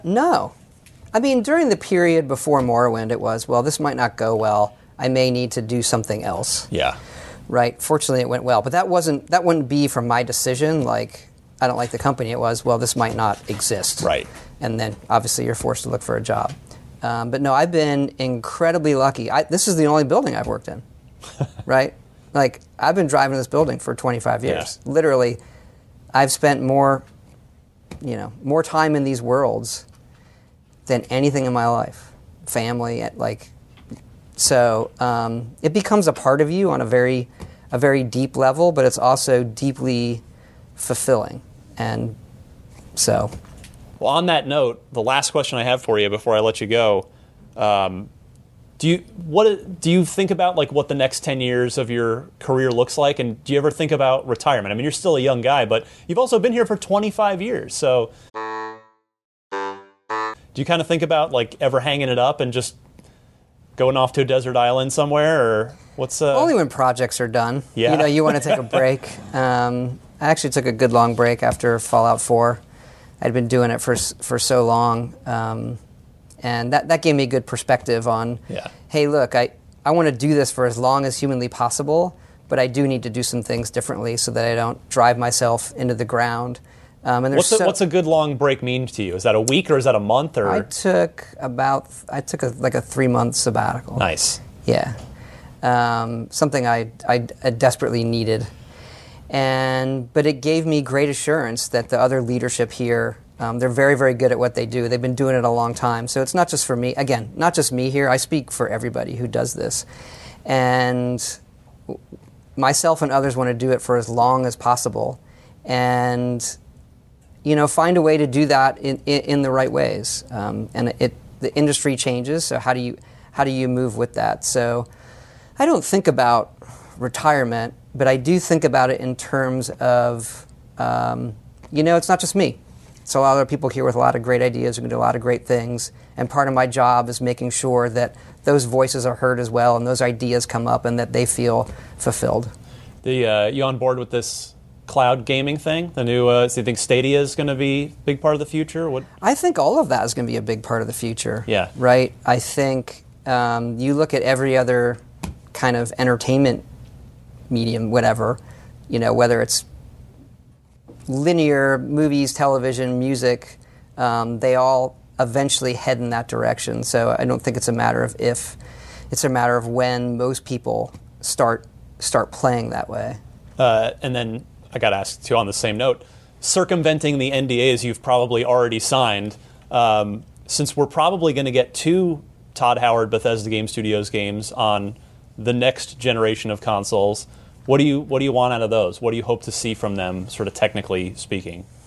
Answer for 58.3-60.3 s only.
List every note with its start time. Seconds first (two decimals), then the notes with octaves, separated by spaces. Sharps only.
58.35 A2
59.52 G2
60.10 A2